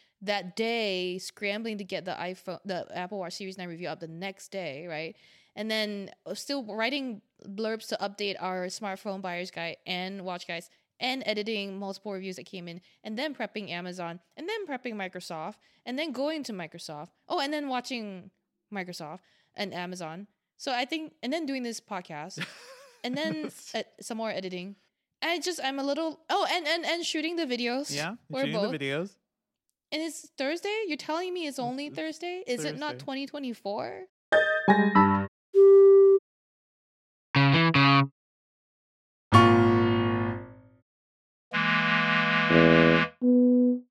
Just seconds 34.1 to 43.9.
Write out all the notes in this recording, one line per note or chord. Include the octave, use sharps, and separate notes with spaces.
D#5 G6 A6
G3 G#3 G#5 A#6
G2 A5 B5 E6
G4
C#3
E3
C#3
G#1 A#2 F4 C#6
E3 G#3 A#3
E2
B3